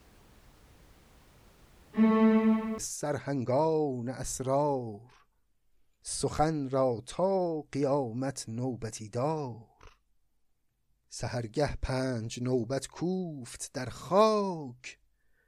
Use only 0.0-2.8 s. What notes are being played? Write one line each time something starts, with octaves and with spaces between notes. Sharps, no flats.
A3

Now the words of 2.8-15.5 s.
سرهنگان اسرار سخن را تا قیامت نوبتی دار. سهرگه پنج نوبت کوفت در خاک.